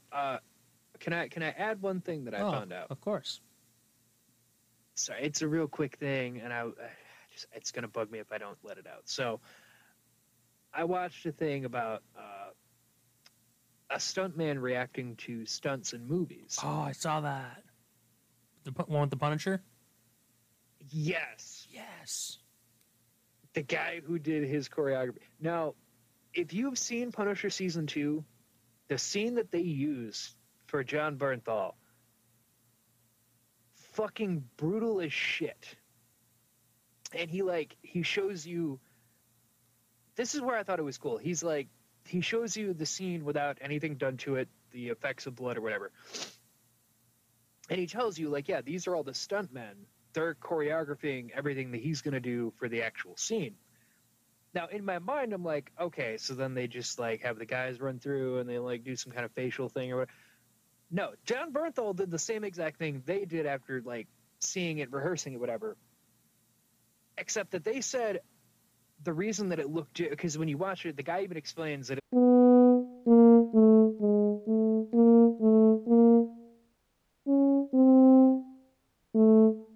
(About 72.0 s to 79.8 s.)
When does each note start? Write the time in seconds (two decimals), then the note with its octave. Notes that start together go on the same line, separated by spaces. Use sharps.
72.14 B3
73.07 A#3
73.54 A3
74.01 G#3
74.47 A3
74.93 A#3
75.41 A3
75.87 A#3
77.27 C#4
77.74 C4
79.15 A3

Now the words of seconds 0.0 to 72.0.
Uh. Can I can I add one thing that I oh, found out? Of course. Sorry, it's a real quick thing, and I, I just it's gonna bug me if I don't let it out. So, I watched a thing about uh, a stuntman reacting to stunts in movies. Oh, I saw that. The one with the Punisher. Yes, Yes. The guy who did his choreography. Now, if you've seen Punisher season two, the scene that they use for Jon Bernthal, fucking brutal as shit. And he like he shows you. This is where I thought it was cool. He's like he shows you the scene without anything done to it, the effects of blood or whatever. And he tells you like, yeah, these are all the stuntmen they're choreographing everything that he's going to do for the actual scene. Now, in my mind, I'm like, okay, so then they just like have the guys run through and they like do some kind of facial thing or whatever. No, Jon Bernthal did the same exact thing they did after like seeing it, rehearsing it, whatever. Except that they said the reason that it looked because when you watch it, the guy even explains that